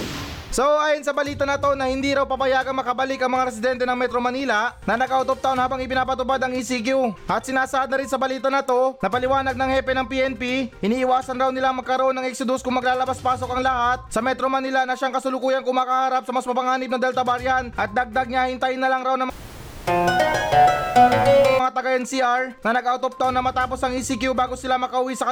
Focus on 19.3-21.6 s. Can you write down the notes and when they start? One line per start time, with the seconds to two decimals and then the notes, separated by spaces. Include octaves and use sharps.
19.87 F3
20.07 F#5
20.19 D#4
20.34 G#5
20.52 D3
20.67 E5
20.96 B3
21.12 A2
21.25 C#4
21.44 C4